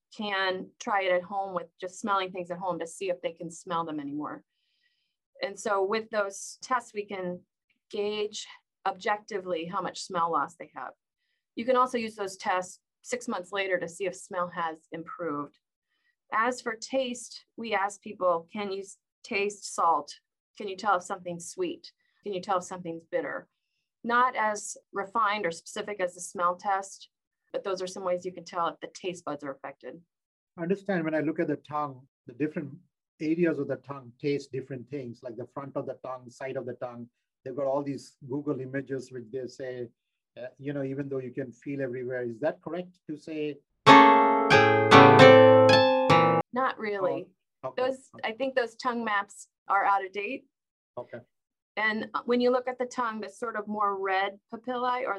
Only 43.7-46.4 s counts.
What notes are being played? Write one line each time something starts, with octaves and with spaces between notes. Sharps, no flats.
A3 A#3 C#4 G#4 A4
A2 G#4 G5
A2 C#3 G3 A3 B3
C4 A4 D5
G#5 A5
A#2 E3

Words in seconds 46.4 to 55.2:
Not really. Oh, okay. Those, okay. I think those tongue maps are out of date. Okay. And uh, when you look at the tongue, the sort of more red papillae or